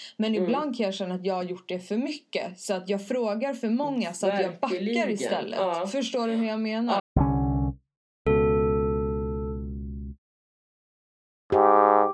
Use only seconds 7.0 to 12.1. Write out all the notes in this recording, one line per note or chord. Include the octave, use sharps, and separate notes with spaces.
C2 D3 C#4
C#2 B2 A4
G#2 G4